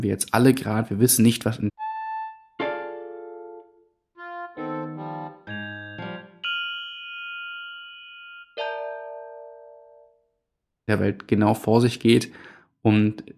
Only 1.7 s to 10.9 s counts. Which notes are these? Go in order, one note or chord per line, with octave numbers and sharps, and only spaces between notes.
A5
F4 G#4 A4 D5 F5
F4
D#3 B3 C4 A4
F3 G3
G#2 G6 G#6 F7
F3 G3
F6 D#7 F7 F#7
A#4 D5 E5 A5 A#5 G6